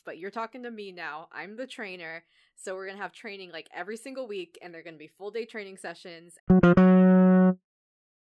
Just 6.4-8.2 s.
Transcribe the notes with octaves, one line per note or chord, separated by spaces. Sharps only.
F#3
F3
F#3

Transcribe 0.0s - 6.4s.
But you're talking to me now. I'm the trainer. So we're going to have training like every single week. And they're going to be full day training sessions.